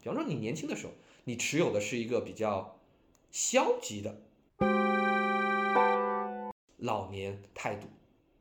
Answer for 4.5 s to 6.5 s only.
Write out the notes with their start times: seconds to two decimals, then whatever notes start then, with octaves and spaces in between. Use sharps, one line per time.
4.61 G#3 F#4 G4 C5 G5
5.75 B4 F#5 A5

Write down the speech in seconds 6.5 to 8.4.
老年态度，